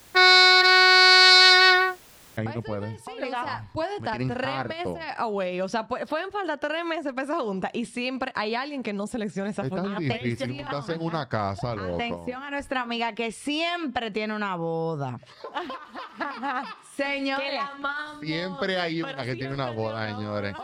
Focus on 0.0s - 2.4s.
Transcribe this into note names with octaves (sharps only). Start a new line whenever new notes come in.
F#4
F#4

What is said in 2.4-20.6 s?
alguien no puede. Sí, o sea, puede Me estar tienen tres harto. meses away. O sea, pu- pueden faltar tres meses para esa junta y siempre hay alguien que no selecciona esa Es tan difícil. Estás en una casa, loco. Atención a nuestra amiga que siempre tiene una boda. Que Señores, la amamos. Siempre hay pero una que tiene una boda, señores.